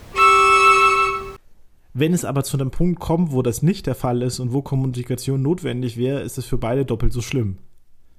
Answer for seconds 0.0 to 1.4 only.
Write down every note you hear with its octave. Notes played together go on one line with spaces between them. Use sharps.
G4 C#6 E6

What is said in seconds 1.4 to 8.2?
Wenn es aber zu einem Punkt kommt, wo das nicht der Fall ist und wo Kommunikation notwendig wäre, ist es für beide doppelt so schlimm.